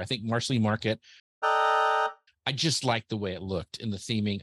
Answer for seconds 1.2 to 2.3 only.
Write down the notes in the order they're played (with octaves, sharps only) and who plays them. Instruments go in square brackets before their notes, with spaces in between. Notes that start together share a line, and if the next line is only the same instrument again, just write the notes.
[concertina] A4 D5 D#5 G5 A#5 F#6